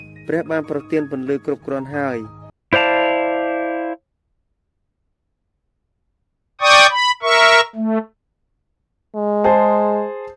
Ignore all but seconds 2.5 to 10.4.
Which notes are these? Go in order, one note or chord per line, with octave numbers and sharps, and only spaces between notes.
E4 C5 D5 F5 A5
D5 G5 C#6 D#6
B5
A#4 E5 C#6
A3
G#3
G#4 C5 A5